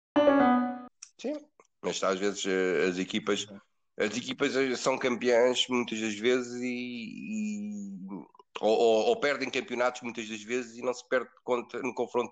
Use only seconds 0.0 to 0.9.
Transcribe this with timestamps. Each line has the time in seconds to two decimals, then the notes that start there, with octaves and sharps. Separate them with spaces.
0.16 D4
0.27 C#4
0.40 B3